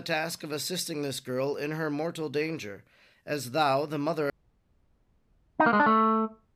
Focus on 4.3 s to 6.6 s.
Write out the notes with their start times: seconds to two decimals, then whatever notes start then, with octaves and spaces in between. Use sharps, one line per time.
5.60 D#4
5.66 A#3
5.73 G#3
5.80 D4
5.86 A3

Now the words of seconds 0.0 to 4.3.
task of assisting this girl in her mortal danger, as thou, the mother